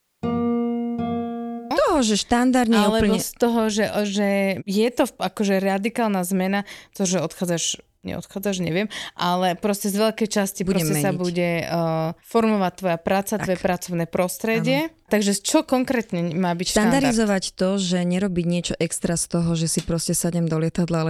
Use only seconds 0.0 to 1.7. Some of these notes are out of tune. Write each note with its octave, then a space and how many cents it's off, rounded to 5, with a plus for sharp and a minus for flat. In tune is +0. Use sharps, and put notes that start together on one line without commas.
A#3 +25
A#3 +10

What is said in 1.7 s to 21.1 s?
toho, že štandard nie Alebo úplne... z toho, že, že je to akože radikálna zmena, to, že odchádzaš neodchádzaš, neviem, ale proste z veľkej časti Budem proste sa meniť. bude uh, formovať tvoja práca, tvoje pracovné prostredie. Takže z čo konkrétne má byť štandard? Štandarizovať to, že nerobiť niečo extra z toho, že si proste sadem do lietadla a